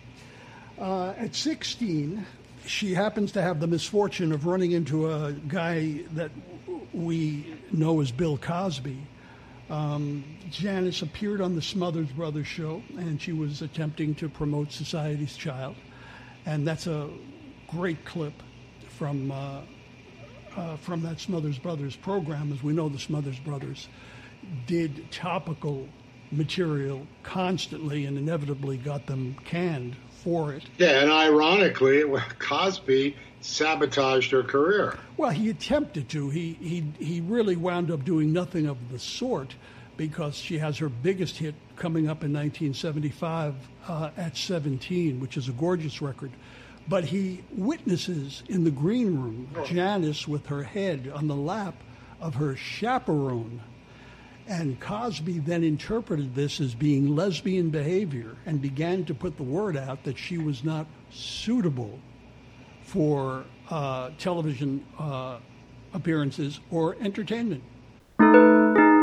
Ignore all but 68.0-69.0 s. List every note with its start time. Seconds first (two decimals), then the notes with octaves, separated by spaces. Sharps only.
68.19 A3 D#4 A4
68.34 B4
68.76 D#4 G#4